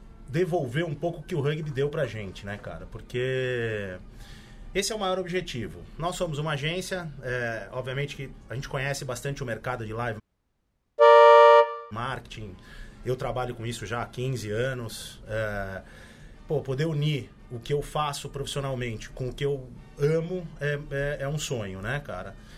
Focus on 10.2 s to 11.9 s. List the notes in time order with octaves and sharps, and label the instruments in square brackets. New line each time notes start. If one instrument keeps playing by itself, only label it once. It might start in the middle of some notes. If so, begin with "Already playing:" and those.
[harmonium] A#4 D5